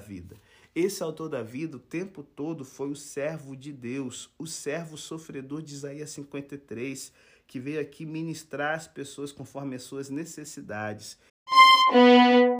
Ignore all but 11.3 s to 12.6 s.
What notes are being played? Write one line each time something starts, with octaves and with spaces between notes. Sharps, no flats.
C6
B3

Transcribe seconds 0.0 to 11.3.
vida. Esse autor da vida o tempo todo foi o servo de Deus, o servo sofredor de Isaías 53, que veio aqui ministrar as pessoas conforme as suas necessidades.